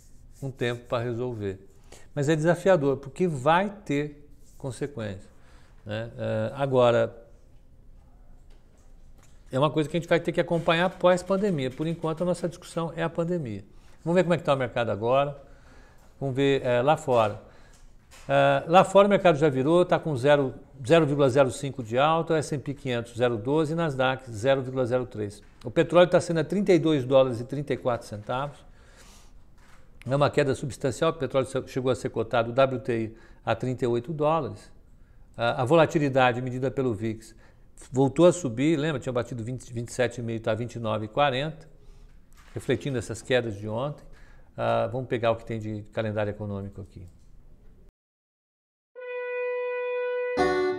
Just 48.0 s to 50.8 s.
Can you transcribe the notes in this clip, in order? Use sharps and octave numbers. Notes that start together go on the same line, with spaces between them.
B4
D4 F#4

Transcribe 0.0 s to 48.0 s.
um tempo para resolver. Mas é desafiador, porque vai ter consequências. Né? É, agora, é uma coisa que a gente vai ter que acompanhar pós-pandemia. Por enquanto, a nossa discussão é a pandemia. Vamos ver como é que está o mercado agora. Vamos ver é, lá fora. É, lá fora o mercado já virou, está com 0,05 de alta, S&P 500 0,12 e Nasdaq 0,03. O petróleo está sendo a 32 dólares e 34 centavos. É uma queda substancial, o petróleo chegou a ser cotado, o WTI, a 38 dólares. A volatilidade medida pelo VIX voltou a subir, lembra? Tinha batido 20, 27,5, está 29,40, refletindo essas quedas de ontem. Uh, vamos pegar o que tem de calendário econômico aqui.